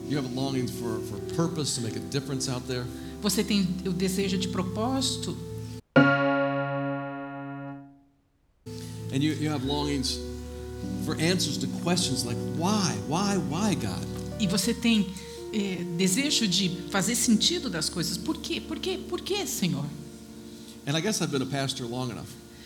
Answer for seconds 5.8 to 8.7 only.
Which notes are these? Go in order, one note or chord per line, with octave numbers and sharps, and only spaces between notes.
C#3 C#4 F6